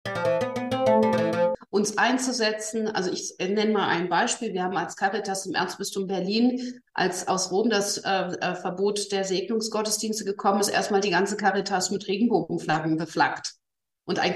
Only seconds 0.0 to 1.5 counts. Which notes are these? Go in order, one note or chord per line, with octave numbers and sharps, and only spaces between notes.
G3
F3
E3
B3
B3
C4
A3
G3
F3
E3
F3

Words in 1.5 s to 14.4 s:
uns einzusetzen. Also ich äh, nenne mal ein Beispiel. Wir haben als Caritas im Erzbistum Berlin, als aus Rom das äh, äh, Verbot der Segnungsgottesdienste gekommen ist, erstmal die ganze Caritas mit Regenbogenflaggen beflaggt und ein